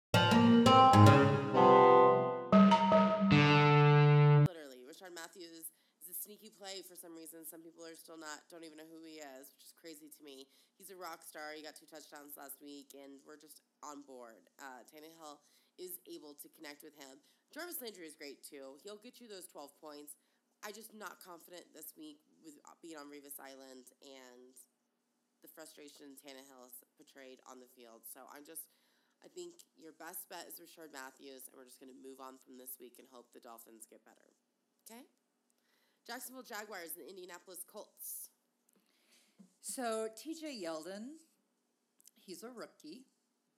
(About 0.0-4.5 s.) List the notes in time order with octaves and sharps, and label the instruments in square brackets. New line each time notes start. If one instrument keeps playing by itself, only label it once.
[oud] F3
A#3
C4
G#2
C#3
[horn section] C3 F3 G3 B3 A5 C6
[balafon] G3
A#5
G3
[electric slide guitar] D3